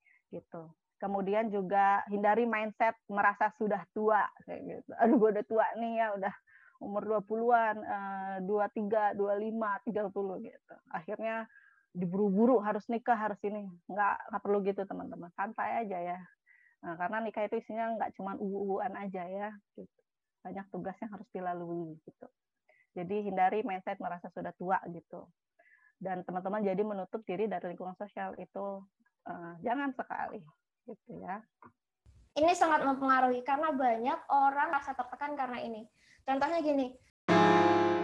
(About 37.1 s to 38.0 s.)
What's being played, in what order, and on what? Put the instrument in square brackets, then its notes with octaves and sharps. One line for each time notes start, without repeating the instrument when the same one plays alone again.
[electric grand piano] G#2 F3 E4 F4 G#4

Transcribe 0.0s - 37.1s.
Gitu. Kemudian juga hindari mindset merasa sudah tua kayak gitu. Aduh, gue udah tua nih ya, udah umur 20-an, uh, 23, 25, 30 gitu. Akhirnya diburu-buru harus nikah, harus ini. Nggak, nggak perlu gitu teman-teman. Santai aja ya. Nah, karena nikah itu isinya nggak cuma uwu-uwuan aja ya. Gitu. Banyak tugas yang harus dilalui gitu. Jadi hindari mindset merasa sudah tua gitu. Dan teman-teman jadi menutup diri dari lingkungan sosial itu uh, jangan sekali gitu ya. Ini sangat mempengaruhi karena banyak orang rasa tertekan karena ini Contohnya gini,